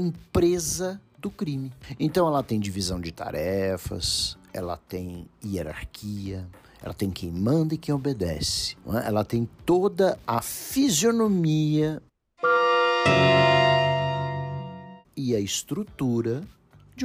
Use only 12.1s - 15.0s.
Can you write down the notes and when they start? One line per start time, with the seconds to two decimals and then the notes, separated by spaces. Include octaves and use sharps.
12.43 F4 B4 A#5 D6 F6
13.06 F#2 C#3 F#3 E5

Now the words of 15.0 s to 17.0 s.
e a estrutura de